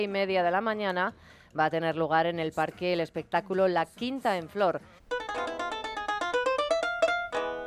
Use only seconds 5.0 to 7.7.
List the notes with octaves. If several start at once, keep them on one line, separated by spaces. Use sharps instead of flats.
B4
A4
G#4
C3 G#3 B3 F4
E4
F4
A4
A4
G#4
G#4
F4
B4
C5
D5
E5
F5
E5
F5
E3 G#3 B3